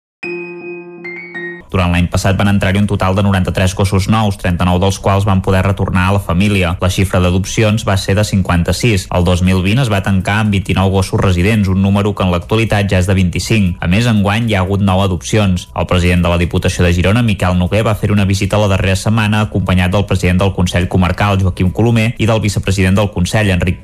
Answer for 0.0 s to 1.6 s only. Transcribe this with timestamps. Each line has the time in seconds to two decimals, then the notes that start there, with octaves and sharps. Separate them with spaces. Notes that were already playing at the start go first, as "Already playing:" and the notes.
0.23 F3 D#7
0.61 F3
0.97 F3
1.04 C7
1.16 C#7
1.35 F3 A#6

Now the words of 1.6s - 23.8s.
Durant l'any passat van entrar-hi un total de 93 gossos nous, 39 dels quals van poder retornar a la família. La xifra d'adopcions va ser de 56. El 2020 es va tancar amb 29 gossos residents, un número que en l'actualitat ja és de 25. A més, enguany hi ha hagut nou adopcions. El president de la Diputació de Girona, Miquel Noguer, va fer una visita la darrera setmana acompanyat del president del Consell Comarcal, Joaquim Colomer, i del vicepresident del Consell, Enric